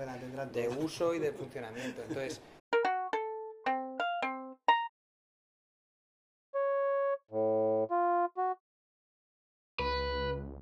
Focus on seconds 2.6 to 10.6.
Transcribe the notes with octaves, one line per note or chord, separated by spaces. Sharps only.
A#4
F#4
A4
C4
F5
C4
A#5
C#5
A2
F4
F#4
C#2 B4